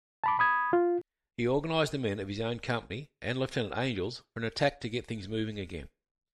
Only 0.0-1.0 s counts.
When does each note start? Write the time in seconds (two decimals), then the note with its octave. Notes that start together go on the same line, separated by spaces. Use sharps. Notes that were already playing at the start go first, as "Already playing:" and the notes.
0.24 A5 B5 D6
0.39 B5 D#6 G#6
0.73 F4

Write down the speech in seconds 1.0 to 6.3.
He organised the men of his own company and Lieutenant Angel's for an attack to get things moving again.